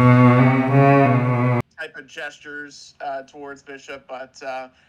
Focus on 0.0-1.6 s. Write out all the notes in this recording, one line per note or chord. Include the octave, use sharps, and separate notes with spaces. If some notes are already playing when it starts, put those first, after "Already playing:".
Already playing: B2
C3
C#3
B2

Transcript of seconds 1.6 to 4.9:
type of gestures uh, towards Bishop, but uh,